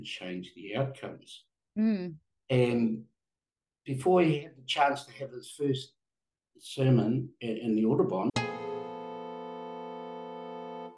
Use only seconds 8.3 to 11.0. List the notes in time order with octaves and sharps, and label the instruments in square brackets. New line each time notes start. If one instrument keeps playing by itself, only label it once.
[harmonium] F3 B3 A4 [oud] G#4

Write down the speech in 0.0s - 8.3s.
change the outcomes. Mm. And before he had the chance to have his first sermon in the Audubon,